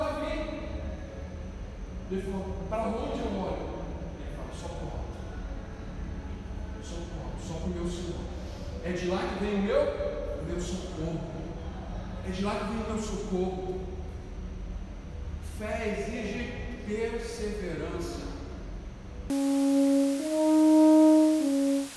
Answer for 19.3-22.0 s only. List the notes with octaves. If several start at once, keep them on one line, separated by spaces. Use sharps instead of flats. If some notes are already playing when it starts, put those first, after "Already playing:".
Already playing: C#4
D#4
C#4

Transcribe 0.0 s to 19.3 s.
Davi. Ele falou: Para onde eu olho? só para o meu Senhor. É de lá que vem o meu, o meu socorro. É de lá que vem o meu socorro. Fé exige perseverança.